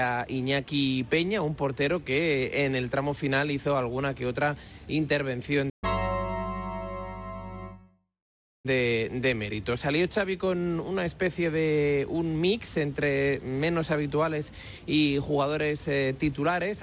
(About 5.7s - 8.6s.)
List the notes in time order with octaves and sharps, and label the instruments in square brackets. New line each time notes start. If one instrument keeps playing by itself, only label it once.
[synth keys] G1 F#3 C#5 E5 A#5 C6